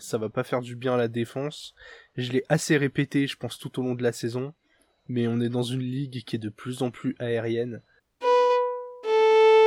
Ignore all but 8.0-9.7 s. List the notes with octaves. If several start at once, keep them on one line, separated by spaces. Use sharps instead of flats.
B4
A4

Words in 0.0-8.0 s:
Ça va pas faire du bien à la défense. Je l'ai assez répété, je pense, tout au long de la saison. Mais on est dans une ligue qui est de plus en plus aérienne.